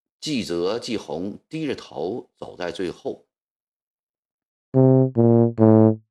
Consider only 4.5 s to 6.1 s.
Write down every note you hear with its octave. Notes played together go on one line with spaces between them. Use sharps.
C3
A#2
A2